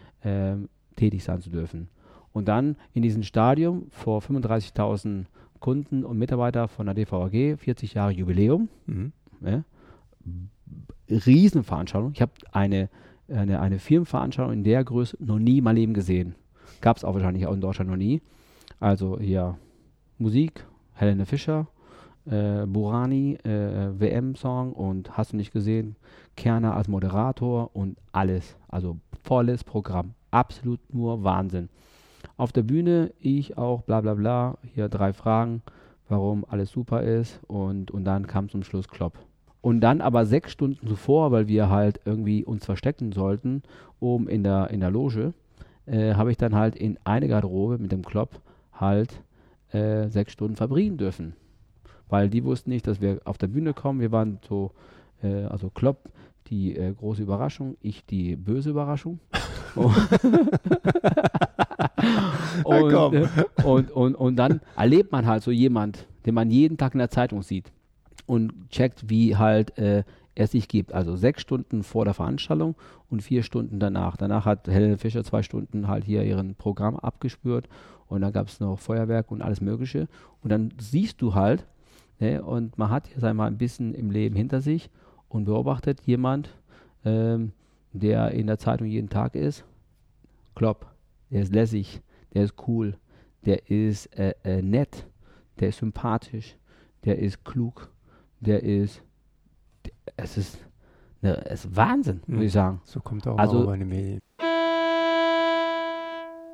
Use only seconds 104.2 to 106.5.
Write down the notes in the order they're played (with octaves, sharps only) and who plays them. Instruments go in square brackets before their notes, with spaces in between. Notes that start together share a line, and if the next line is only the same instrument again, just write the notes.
[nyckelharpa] E4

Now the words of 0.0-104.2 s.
äh, tätig sein zu dürfen. Und dann in diesem Stadium vor 35.000 Kunden und Mitarbeiter von der DVAG, 40 Jahre Jubiläum, mhm. ja, Riesenveranstaltung. Ich habe eine eine, eine Firmenveranstaltung in der Größe noch nie mal Leben gesehen. Gab es auch wahrscheinlich auch in Deutschland noch nie. Also hier Musik, Helene Fischer, äh, Burani, äh, WM-Song und hast du nicht gesehen, Kerner als Moderator und alles. Also volles Programm. Absolut nur Wahnsinn. Auf der Bühne ich auch bla bla bla. Hier drei Fragen, warum alles super ist und, und dann kam zum Schluss Klopp. Und dann aber sechs Stunden zuvor, weil wir halt irgendwie uns verstecken sollten, oben in der, in der Loge, äh, habe ich dann halt in eine Garderobe mit dem Klopp halt äh, sechs Stunden verbringen dürfen. Weil die wussten nicht, dass wir auf der Bühne kommen. Wir waren so, äh, also Klopp die äh, große Überraschung, ich die böse Überraschung. und, und, und, und, und dann erlebt man halt so jemand, den man jeden Tag in der Zeitung sieht und checkt, wie halt äh, er sich gibt. Also sechs Stunden vor der Veranstaltung und vier Stunden danach. Danach hat Helene Fischer zwei Stunden halt hier ihren Programm abgespürt und dann gab es noch Feuerwerk und alles Mögliche. Und dann siehst du halt, ne, und man hat jetzt einmal ein bisschen im Leben hinter sich und beobachtet jemand, ähm, der in der Zeitung jeden Tag ist. Klopp, der ist lässig, der ist cool, der ist äh, äh, nett, der ist sympathisch, der ist klug, der ist es ist, ne, es ist Wahnsinn, mhm. muss ich sagen. So kommt auch also, in den Medien.